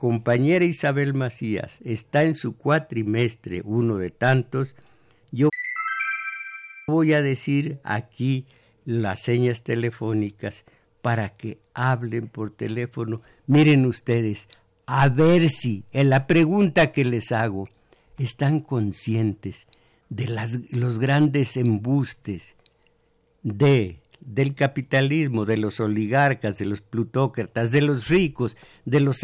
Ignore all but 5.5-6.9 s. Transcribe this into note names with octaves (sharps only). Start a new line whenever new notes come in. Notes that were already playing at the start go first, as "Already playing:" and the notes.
B6
C7
E6
G6
D7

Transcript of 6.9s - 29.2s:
voy a decir aquí las señas telefónicas para que hablen por teléfono. Miren ustedes, a ver si en la pregunta que les hago están conscientes de los grandes embustes de del capitalismo, de los oligarcas, de los plutócratas, de los ricos, de los